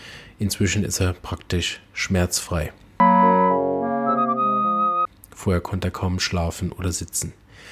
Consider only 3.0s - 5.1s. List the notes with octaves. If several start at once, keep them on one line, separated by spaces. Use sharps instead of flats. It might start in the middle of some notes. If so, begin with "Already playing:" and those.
Already playing: F#3 A#3 B5
F#2
C#3
A#3
C3 E6
D#6
D6
G#3 D#6
F3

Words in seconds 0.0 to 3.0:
Inzwischen ist er praktisch schmerzfrei.